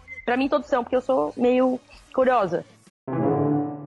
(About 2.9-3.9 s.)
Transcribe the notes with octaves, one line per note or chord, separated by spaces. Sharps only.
C3
E3
A2
C#3
D3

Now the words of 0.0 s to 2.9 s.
pra mim todos são, porque eu sou meio curiosa.